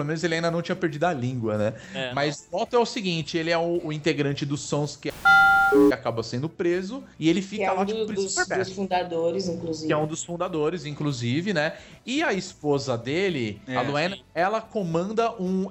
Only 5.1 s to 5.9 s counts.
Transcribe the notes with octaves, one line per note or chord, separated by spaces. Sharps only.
G5 F6
D4 G#4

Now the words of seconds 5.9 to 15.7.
acaba sendo preso e ele Que fica é lá um tipo do- preso dos, dos fundadores, inclusive. que é um dos fundadores, inclusive, né? E a esposa dele, É, a Luana, sim. ela comanda um.